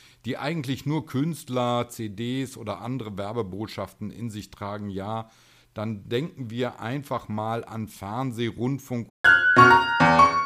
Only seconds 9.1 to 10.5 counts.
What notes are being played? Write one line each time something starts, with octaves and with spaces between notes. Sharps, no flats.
F6 F#6 G#6
B2 C#6 F6
A#5
E2
C#6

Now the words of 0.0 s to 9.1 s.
die eigentlich nur Künstler, CDs oder andere Werbebotschaften in sich tragen, ja, dann denken wir einfach mal an Fernseh-, Rundfunk-